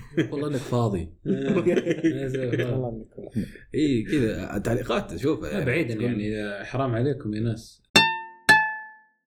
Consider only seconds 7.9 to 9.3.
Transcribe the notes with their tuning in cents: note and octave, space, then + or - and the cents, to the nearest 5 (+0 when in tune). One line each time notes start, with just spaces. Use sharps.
A5 +35
A5 -20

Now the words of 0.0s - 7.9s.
والله إنك فاضي. والله إنك اي كذا تعليقات شوف بعيدا يعني حرام عليكم يا ناس.